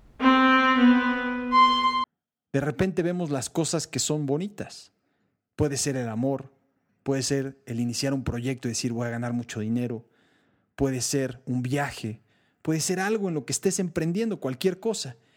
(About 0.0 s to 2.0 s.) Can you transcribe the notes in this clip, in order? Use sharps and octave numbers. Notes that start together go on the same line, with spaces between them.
C4
B3
C6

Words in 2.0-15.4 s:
de repente vemos las cosas que son bonitas. Puede ser el amor, puede ser el iniciar un proyecto y decir voy a ganar mucho dinero, puede ser un viaje, puede ser algo en lo que estés emprendiendo, cualquier cosa,